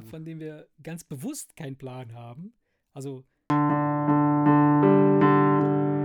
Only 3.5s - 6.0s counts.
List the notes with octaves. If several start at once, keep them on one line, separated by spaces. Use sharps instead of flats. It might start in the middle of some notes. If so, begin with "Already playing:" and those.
Already playing: D3
D3
D3
D3
G3
D3
D3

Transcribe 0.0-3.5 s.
Von dem wir ganz bewusst keinen Plan haben. Also